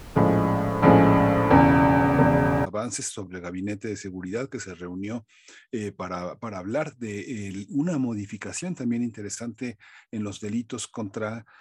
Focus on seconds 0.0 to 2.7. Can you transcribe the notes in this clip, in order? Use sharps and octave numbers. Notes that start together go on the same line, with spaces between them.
A#1 A2 F3 G#3 C#4
A#1 A2 F3 G#3 C#4
E1 E2 C#3
E1 E2 C#3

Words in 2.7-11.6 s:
avances sobre el gabinete de seguridad que se reunió eh, para, para, hablar de una modificación también interesante en los delitos contra